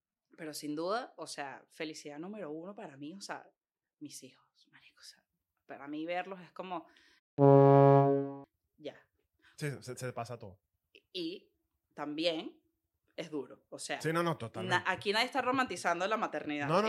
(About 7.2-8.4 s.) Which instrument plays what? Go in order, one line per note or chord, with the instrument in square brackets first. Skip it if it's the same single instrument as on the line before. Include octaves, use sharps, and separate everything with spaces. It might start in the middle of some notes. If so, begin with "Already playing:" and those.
[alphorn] C#3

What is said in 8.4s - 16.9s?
ya. Sí, se, se pasa todo. Y también es duro, o sea, Sí, no, no, totalmente. na- aquí nadie está romantizando la maternidad, No, no, no.